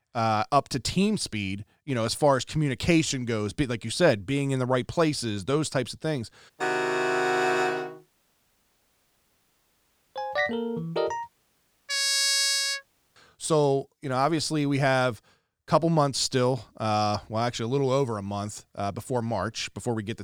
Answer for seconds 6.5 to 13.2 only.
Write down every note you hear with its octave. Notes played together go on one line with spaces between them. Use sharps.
C3 D#3 E4 F#4
C5 G#5
D5 F#5 A#6 B6
A#3 A4 A#4
E3
F4 G4 A4 A#4 D5 D#5
A#5
C#5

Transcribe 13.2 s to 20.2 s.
So, you know, obviously we have a couple months still. Uh, well, actually, a little over a month uh, before March, before we get the